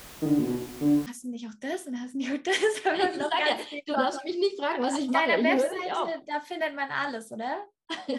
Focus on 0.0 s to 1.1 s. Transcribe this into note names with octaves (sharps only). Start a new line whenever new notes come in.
D#3
D3
A#2
B2
D3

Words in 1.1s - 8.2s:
hast du nicht auch das und hast du nicht auch das? ja, du darfst mich nicht fragen, was ich mache. Auf deiner Webseite, da findet man alles, oder?